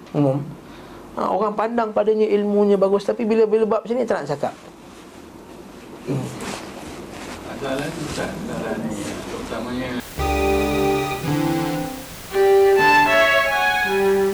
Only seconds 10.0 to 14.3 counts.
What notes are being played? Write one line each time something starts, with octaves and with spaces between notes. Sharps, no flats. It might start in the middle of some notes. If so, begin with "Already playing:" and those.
C#2 D3 G4 D#6
D3 E3 C4
G4 D5
D3 A5
C#5 E5
F#5 G#5
G3